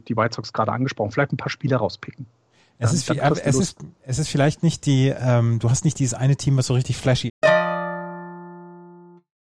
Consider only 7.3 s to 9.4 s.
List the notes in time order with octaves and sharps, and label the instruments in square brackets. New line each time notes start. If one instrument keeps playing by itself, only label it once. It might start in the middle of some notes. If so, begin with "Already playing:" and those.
[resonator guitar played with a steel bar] F3 D5 D#5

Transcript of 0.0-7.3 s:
die White Sox gerade angesprochen. Vielleicht ein paar Spieler rauspicken. Es ist, viel, es, ist, es ist vielleicht nicht die, ähm, du hast nicht dieses eine Team, was so richtig flashy